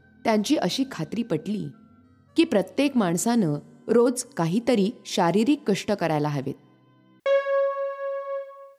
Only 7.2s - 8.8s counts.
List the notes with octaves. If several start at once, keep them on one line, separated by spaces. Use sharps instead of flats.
C#5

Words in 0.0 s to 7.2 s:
त्यांची अशी खात्री पटली की प्रत्येक माणसानं रोज काहीतरी शारीरिक कष्ट करायला हवेत.